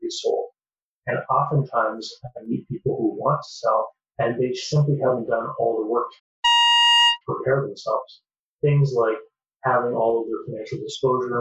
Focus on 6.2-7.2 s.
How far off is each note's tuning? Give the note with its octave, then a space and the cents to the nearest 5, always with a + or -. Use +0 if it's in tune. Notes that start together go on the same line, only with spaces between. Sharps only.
A#5 +25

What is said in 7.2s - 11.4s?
prepare themselves. Things like having all of their financial disclosure